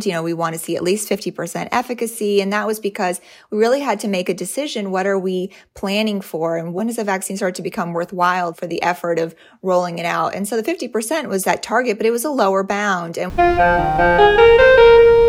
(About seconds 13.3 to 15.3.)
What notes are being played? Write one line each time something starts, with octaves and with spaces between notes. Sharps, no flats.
F4
F3
D#3
F3
G#4
A#4
C5
A#4
A#4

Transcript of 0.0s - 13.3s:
You know, we want to see at least fifty percent efficacy, and that was because we really had to make a decision: what are we planning for, and when does a vaccine start to become worthwhile for the effort of rolling it out? And so the fifty percent was that target, but it was a lower bound, and